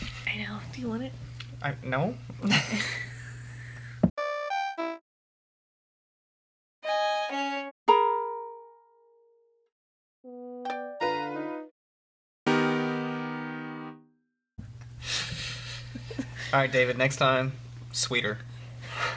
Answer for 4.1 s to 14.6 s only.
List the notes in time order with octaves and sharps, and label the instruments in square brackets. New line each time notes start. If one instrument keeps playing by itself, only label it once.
[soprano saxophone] D5
G5
E4
[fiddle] D#5 G#5
C#4 C#5
[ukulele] G#4 A#4 A#5 B5
[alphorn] B3
[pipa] D5 G5
[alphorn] D3 [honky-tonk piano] F4 B4 [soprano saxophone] A#5
[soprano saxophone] D#4
[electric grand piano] D#3 B3 D#4 G4 A#4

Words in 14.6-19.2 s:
All right, David. Next time, sweeter.